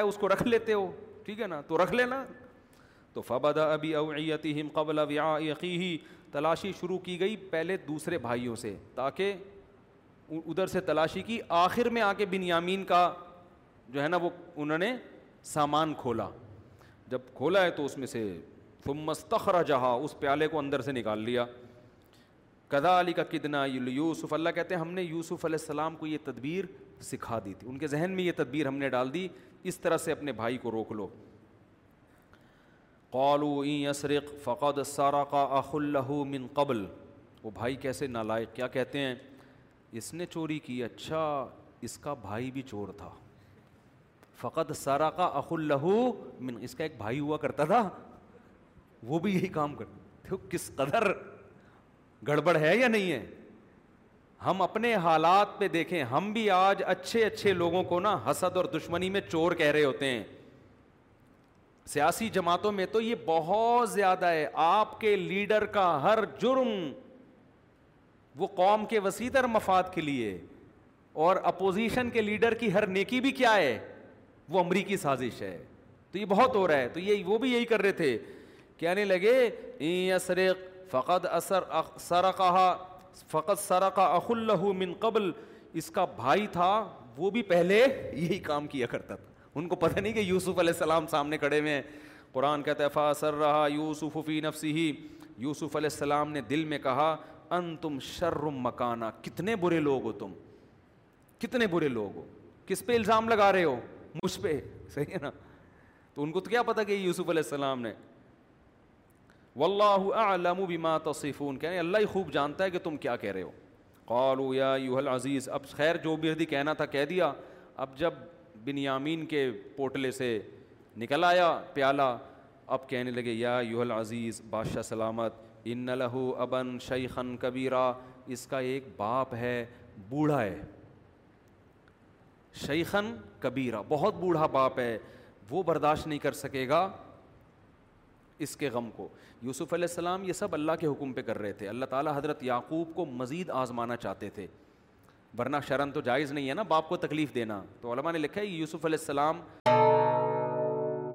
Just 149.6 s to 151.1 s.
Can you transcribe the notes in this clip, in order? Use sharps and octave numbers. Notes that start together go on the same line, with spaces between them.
B2 D3 D#4 A4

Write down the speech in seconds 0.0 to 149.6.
ہے اس کو رکھ لیتے ہو ٹھیک ہے نا تو رکھ لینا تو ابھی ابی ہم قبل یقی ہی تلاشی شروع کی گئی پہلے دوسرے بھائیوں سے تاکہ ادھر سے تلاشی کی آخر میں آ کے بنیامین کا جو ہے نا وہ انہوں نے سامان کھولا جب کھولا ہے تو اس میں سے تم جہاں اس پیالے کو اندر سے نکال لیا کدا علی کا کدنا یوسف اللہ کہتے ہیں ہم نے یوسف علیہ السلام کو یہ تدبیر سکھا دی تھی ان کے ذہن میں یہ تدبیر ہم نے ڈال دی اس طرح سے اپنے بھائی کو روک لو قالو این عصر فقد سارا کا اخ اللہ من قبل وہ بھائی کیسے نالائق کیا کہتے ہیں اس نے چوری کی اچھا اس کا بھائی بھی چور تھا فقط سارا کا اخ اللہ من اس کا ایک بھائی ہوا کرتا تھا وہ بھی یہی کام کرتے دیکھو کس قدر گڑبڑ ہے یا نہیں ہے ہم اپنے حالات پہ دیکھیں ہم بھی آج اچھے اچھے لوگوں کو نا حسد اور دشمنی میں چور کہہ رہے ہوتے ہیں سیاسی جماعتوں میں تو یہ بہت زیادہ ہے آپ کے لیڈر کا ہر جرم وہ قوم کے وسیطر مفاد کے لیے اور اپوزیشن کے لیڈر کی ہر نیکی بھی کیا ہے وہ امریکی سازش ہے تو یہ بہت ہو رہا ہے تو یہ وہ بھی یہی کر رہے تھے کہنے لگے یسرق فقط اثر سرقہ فقط سرقہ اخ اللہ من قبل اس کا بھائی تھا وہ بھی پہلے یہی کام کیا کرتا تھا ان کو پتہ نہیں کہ یوسف علیہ السلام سامنے کھڑے ہوئے ہیں قرآن ہے فا سر رہا یوسف فی نفسی ہی یوسف علیہ السلام نے دل میں کہا ان تم شرم مکانہ کتنے برے لوگ ہو تم کتنے برے لوگ ہو کس پہ الزام لگا رہے ہو مجھ پہ صحیح ہے نا تو ان کو تو کیا پتا کہ یوسف علیہ السلام نے واللہ اعلم بما تصفون توسیفون کہنے اللہ ہی خوب جانتا ہے کہ تم کیا کہہ رہے ہو قالو یا یوہل عزیز اب خیر جو بھی کہنا تھا کہہ دیا اب جب بن یامین کے پوٹلے سے نکل آیا پیالہ اب کہنے لگے یا یوہل عزیز بادشاہ سلامت ان لہو ابن شیخن کبیرہ اس کا ایک باپ ہے بوڑھا ہے شیخن کبیرا بہت بوڑھا باپ ہے وہ برداشت نہیں کر سکے گا اس کے غم کو یوسف علیہ السلام یہ سب اللہ کے حکم پہ کر رہے تھے اللہ تعالیٰ حضرت یعقوب کو مزید آزمانا چاہتے تھے ورنہ شرن تو جائز نہیں ہے نا باپ کو تکلیف دینا تو علماء نے لکھا ہے یوسف علیہ السلام